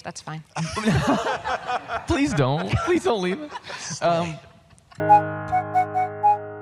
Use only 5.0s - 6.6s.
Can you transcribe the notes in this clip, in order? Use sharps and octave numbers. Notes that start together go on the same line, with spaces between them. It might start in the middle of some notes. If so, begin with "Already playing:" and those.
Already playing: G#2 D#3 G#3
G#5
F#5
F#5
F#5
G#5